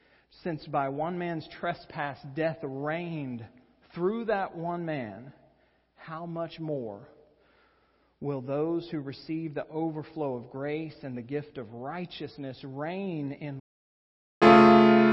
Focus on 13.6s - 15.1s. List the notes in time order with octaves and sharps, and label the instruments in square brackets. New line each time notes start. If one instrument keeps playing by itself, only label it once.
[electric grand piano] C#3 A3 F4 G#4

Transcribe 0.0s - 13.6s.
Since by one man's trespass death reigned through that one man, how much more will those who receive the overflow of grace and the gift of righteousness reign in